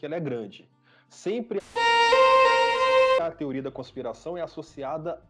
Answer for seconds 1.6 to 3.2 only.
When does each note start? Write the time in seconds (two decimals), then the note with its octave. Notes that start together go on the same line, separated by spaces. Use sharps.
1.78 A#4
2.12 C5
2.45 A#4
2.78 C5